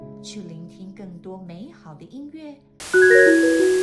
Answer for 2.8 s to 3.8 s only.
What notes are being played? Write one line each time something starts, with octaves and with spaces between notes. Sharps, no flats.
F#4 F#6
G#6
A#4 C#5 G#6 A#6
E4
B4
F#4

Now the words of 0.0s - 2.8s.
去聆听更多美好的音乐，